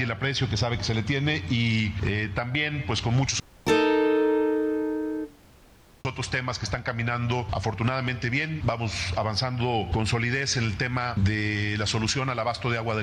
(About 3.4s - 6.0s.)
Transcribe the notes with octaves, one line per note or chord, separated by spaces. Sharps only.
D#4 A4 A#4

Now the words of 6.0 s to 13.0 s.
otros temas que están caminando afortunadamente bien. Vamos avanzando con solidez en el tema de la solución al abasto de agua de